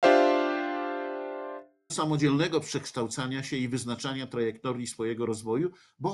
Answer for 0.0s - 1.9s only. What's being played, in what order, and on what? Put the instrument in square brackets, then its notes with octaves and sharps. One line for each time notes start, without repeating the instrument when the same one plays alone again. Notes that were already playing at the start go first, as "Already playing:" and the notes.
[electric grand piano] D4 F4 G4 C5 E5 F5